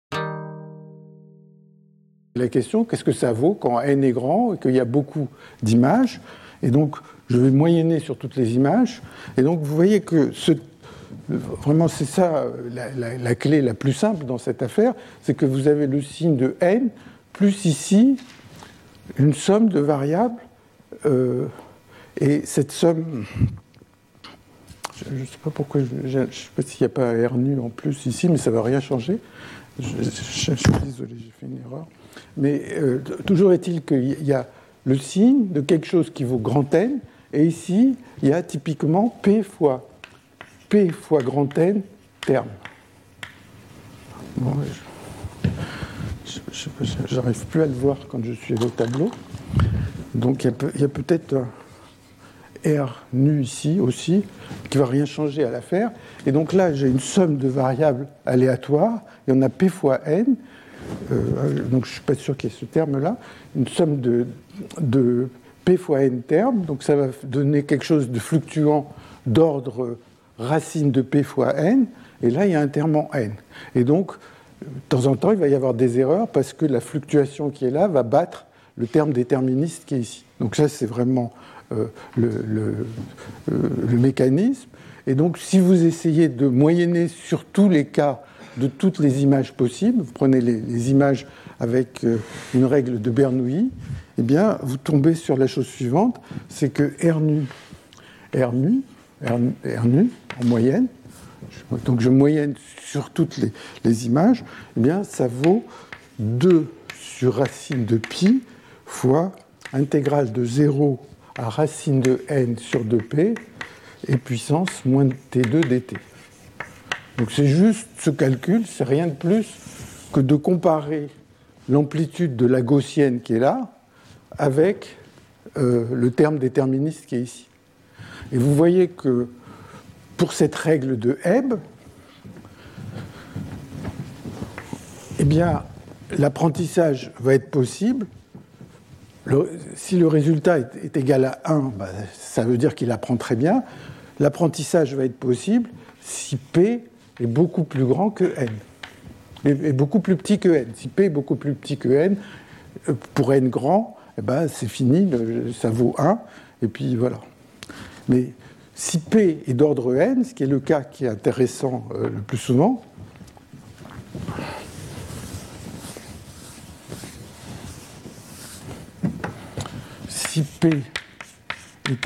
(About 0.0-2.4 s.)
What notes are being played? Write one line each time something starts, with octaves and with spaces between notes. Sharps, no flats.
D#3 G3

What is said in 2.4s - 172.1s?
la question qu'est-ce que ça vaut quand n est grand et qu'il y a beaucoup d'images? Et donc, je vais moyenner sur toutes les images. Et donc, vous voyez que Vraiment, c'est ça la, clé la plus simple dans cette affaire, c'est que vous avez le signe de n plus ici une somme de variables. Euh, et cette somme, je ne sais pas pourquoi, je ne sais pas s'il n'y a pas R nu en plus ici, mais ça ne va rien changer. Je, suis désolé, j'ai fait une erreur. Mais euh, toujours est-il qu'il y a le signe de quelque chose qui vaut grand N, et ici, il y a typiquement P fois P fois grand N terme. N'arrive plus à le voir quand je suis au tableau. Donc il y a, peut-être un R nu ici aussi, qui ne va rien changer à l'affaire. Et donc là, j'ai une somme de variables aléatoires, et on a P fois N, euh, donc je ne suis pas sûr qu'il y ait ce terme-là, une somme de, de P fois N termes, donc ça va donner quelque chose de fluctuant d'ordre racine de p fois n, et là, il y a un terme en n. Et donc, de temps en temps, il va y avoir des erreurs parce que la fluctuation qui est là va battre le terme déterministe qui est ici. Donc ça, c'est vraiment euh, le, euh, le, mécanisme. Et donc, si vous essayez de moyenner sur tous les cas de toutes les images possibles, vous prenez les, images avec euh, une règle de Bernoulli, eh bien, vous tombez sur la chose suivante, c'est que R nu, R nu, R, nu en moyenne, donc je moyenne sur toutes les, images, eh bien ça vaut 2 sur racine de pi fois intégrale de 0 à racine de n sur 2p et puissance moins t2 dt. Donc c'est juste ce calcul, c'est rien de plus que de comparer l'amplitude de la gaussienne qui est là avec euh, le terme déterministe qui est ici. Et vous voyez que pour cette règle de Hebb, eh bien, l'apprentissage va être possible. si le résultat est, égal à 1, bah, ça veut dire qu'il apprend très bien. L'apprentissage va être possible si P est beaucoup plus grand que N, est beaucoup plus petit que N. Si P est beaucoup plus petit que N, euh, pour N grand, eh ben, c'est fini, ça vaut 1, et puis voilà. Mais si P est d'ordre n, ce qui est le cas qui est intéressant euh, le plus souvent, si P est